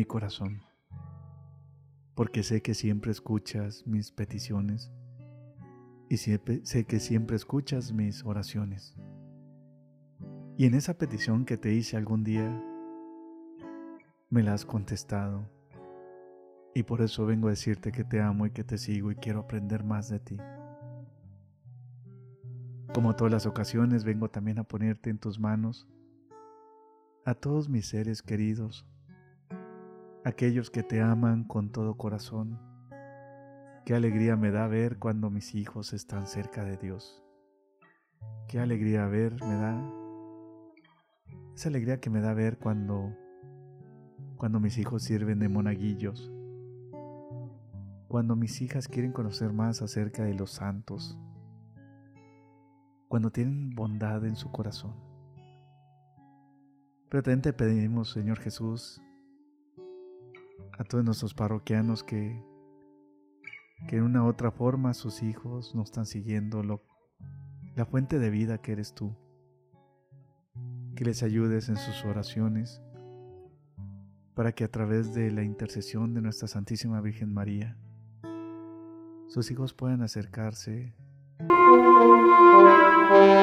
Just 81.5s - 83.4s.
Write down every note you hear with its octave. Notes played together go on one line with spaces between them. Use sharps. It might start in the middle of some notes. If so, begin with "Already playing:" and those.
Already playing: F4
B3
F4
A#3
F4
G3
E4
G3